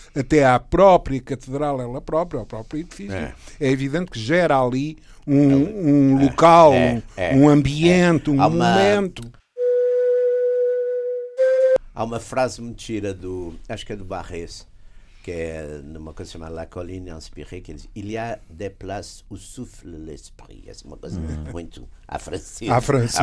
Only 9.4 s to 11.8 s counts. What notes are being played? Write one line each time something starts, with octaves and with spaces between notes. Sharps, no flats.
B4
C5
C5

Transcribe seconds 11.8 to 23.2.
Há uma frase muito gira do. Acho que é do Barres, que é numa coisa chamada La Colline Inspirée, que diz: Il y a des places où souffle l'esprit. É uma coisa muito à francesa. À francesa.